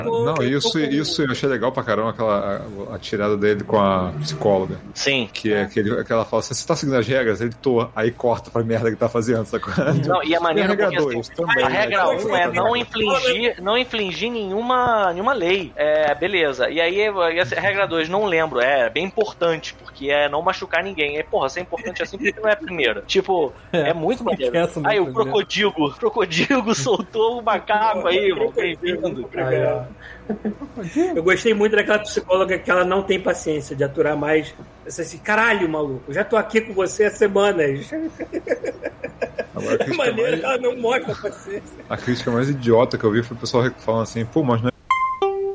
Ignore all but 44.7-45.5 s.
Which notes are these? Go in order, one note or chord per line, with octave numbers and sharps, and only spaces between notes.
C6
G4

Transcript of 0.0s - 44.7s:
Não, isso, isso eu achei legal pra caramba, aquela a, a tirada dele com a psicóloga. Sim. Que é aquele, aquela fala, se você tá seguindo as regras, ele tô, aí corta pra merda que tá fazendo, sacou? Não, e a maneira regra porque, assim, dois também, a né? regra 1 um é não infligir não infligir nenhuma, nenhuma lei. É, beleza. E aí, e a regra 2, não lembro, é bem importante, porque é não machucar ninguém. É, porra, se é importante assim, por que não é a primeira? Tipo, é, É, muito maneiro. não Aí é o a crocodilo, o crocodilo soltou o macaco aí, irmão, bem-vindo. Eu gostei muito daquela psicóloga que ela não tem paciência de aturar mais. Essa assim, caralho, maluco, eu já tô aqui com você há semanas. Agora, a É crítica, maneiro mais, que ela não mostra paciência. a crítica mais idiota que eu vi foi o pessoal falando assim, pô, mas não